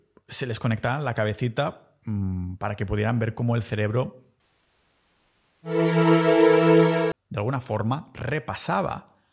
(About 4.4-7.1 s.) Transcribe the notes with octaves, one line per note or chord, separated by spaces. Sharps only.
E3 E4 A4 A#4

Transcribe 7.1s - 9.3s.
de alguna forma repasaba